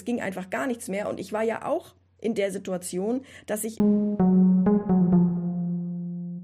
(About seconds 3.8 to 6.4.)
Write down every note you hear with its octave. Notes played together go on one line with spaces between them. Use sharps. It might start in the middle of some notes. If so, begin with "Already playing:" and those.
Already playing: G#3
F#3
G#3
F#3
F3
F3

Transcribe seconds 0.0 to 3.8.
ging einfach gar nichts mehr und ich war ja auch in der Situation, dass ich